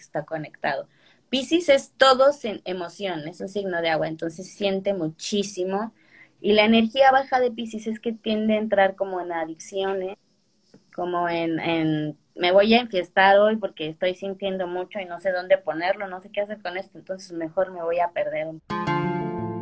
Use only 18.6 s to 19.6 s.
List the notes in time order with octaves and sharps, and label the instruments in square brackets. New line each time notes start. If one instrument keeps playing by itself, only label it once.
[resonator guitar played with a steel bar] F3 [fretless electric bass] G#3
[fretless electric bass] D3 [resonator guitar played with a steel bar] F3
[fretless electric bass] F#3
A3
A2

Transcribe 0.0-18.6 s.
que está conectado. Piscis es todo en emoción, es un signo de agua, entonces siente muchísimo. Y la energía baja de Piscis es que tiende a entrar como en adicciones, como en, en, me voy a enfiestar hoy porque estoy sintiendo mucho y no sé dónde ponerlo, no sé qué hacer con esto, entonces mejor me voy a perder un